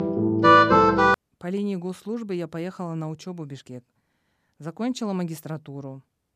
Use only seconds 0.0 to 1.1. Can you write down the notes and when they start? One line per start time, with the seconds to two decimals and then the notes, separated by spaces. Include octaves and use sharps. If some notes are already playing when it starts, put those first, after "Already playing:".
Already playing: E3 G3
0.17 A2
0.43 E3 B4 D5
0.69 C2 A4 C5
0.97 G4 B4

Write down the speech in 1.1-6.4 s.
по линии госслужбы я поехала на учебу в Бишкек. Закончила магистратуру.